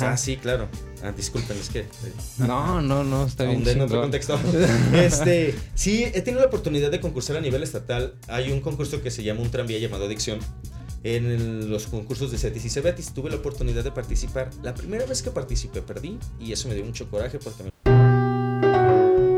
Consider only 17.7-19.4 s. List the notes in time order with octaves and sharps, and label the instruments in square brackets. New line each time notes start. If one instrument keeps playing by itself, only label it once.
[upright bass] B2 [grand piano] G4
[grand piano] G4
[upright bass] A#2 [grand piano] F#4
[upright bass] G#2
A2
C3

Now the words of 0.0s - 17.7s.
Ah, sí, claro. Ah, disculpen, es que... Eh, no, no, no, está bien. En otro contexto. este, sí, he tenido la oportunidad de concursar a nivel estatal. Hay un concurso que se llama Un tranvía llamado Adicción en los concursos de CETIS y CEBETIS. Tuve la oportunidad de participar. La primera vez que participé perdí y eso me dio mucho coraje porque a mí